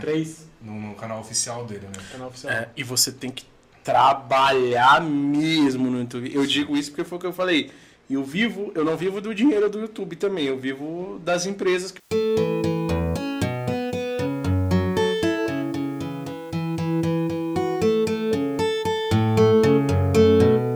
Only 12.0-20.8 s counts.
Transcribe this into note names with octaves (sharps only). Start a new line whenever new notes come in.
A3
E3
E3
E2
C#4
B2
B3
B3
C#3
F#2
F#3
A4
E4
C#3
C#3
E3
E3
E3
E3
E3
E3
F#4
A3
A3
C#3
A4
A4
A2
A3
C#3
F#2
A3
B2